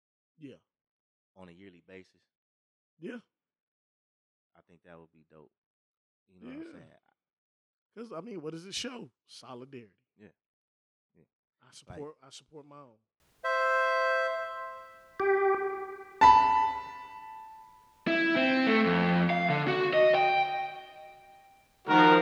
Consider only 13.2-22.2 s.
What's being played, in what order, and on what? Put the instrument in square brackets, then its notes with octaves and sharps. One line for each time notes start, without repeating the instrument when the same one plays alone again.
[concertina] C5 E5
[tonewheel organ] G4
[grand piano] A5 B5
[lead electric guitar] E4
C4
A3
F2
F5
D3
F#4
D#5
G5
[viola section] D#3 F3 [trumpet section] F#4 A#4